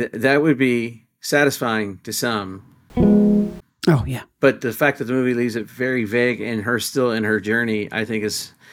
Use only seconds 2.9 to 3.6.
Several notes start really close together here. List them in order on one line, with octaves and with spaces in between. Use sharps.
B3 F3 G#3